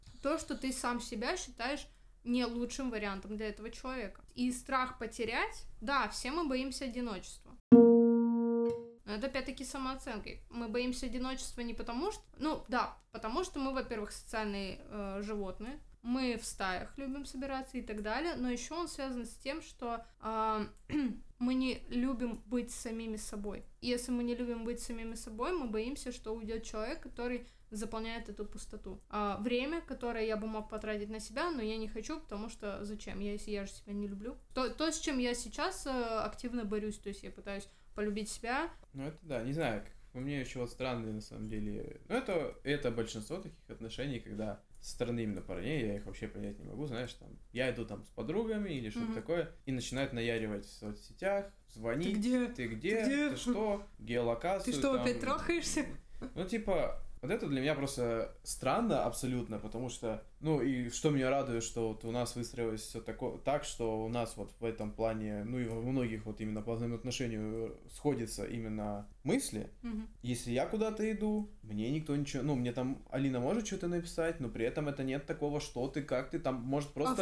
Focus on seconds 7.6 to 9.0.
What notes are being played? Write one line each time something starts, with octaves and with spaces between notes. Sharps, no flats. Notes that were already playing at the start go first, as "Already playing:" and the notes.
A#3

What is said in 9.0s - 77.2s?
Но это опять-таки самооценка. Мы боимся одиночества не потому что... Ну, да, потому что мы, во-первых, социальные э, животные, мы в стаях любим собираться и так далее, но еще он связан с тем, что э, мы не любим быть самими собой. И если мы не любим быть самими собой, мы боимся, что уйдет человек, который заполняет эту пустоту. А время, которое я бы мог потратить на себя, но я не хочу, потому что зачем? Я, я же себя не люблю. То, то с чем я сейчас э, активно борюсь, то есть я пытаюсь полюбить себя. Ну это да, не знаю, как по мне еще вот странные на самом деле. Ну это, это большинство таких отношений, когда со стороны именно парней, я их вообще понять не могу, знаешь, там, я иду там с подругами или что-то mm-hmm. такое, и начинают наяривать в соцсетях, звонить. Ты где? Ты где? Ты, где? Ты что? Геолокацию. Ты что, там... опять трахаешься? Ну, типа, вот это для меня просто странно абсолютно, потому что, ну и что меня радует, что вот у нас выстроилось все тако, так, что у нас вот в этом плане, ну и у многих вот именно по взаимоотношению сходятся именно мысли. Угу. Если я куда-то иду, мне никто ничего, ну мне там Алина может что-то написать, но при этом это нет такого, что ты, как ты, там может просто...